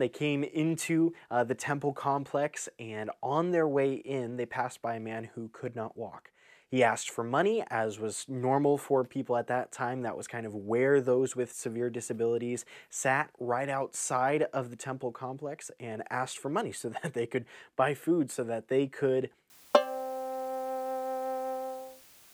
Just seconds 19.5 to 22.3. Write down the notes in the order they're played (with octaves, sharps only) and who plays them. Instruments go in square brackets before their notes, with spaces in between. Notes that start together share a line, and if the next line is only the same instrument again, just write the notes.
[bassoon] C4 [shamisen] C5 D5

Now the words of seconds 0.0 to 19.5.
They came into uh, the temple complex, and on their way in, they passed by a man who could not walk. He asked for money, as was normal for people at that time. That was kind of where those with severe disabilities sat right outside of the temple complex and asked for money so that they could buy food, so that they could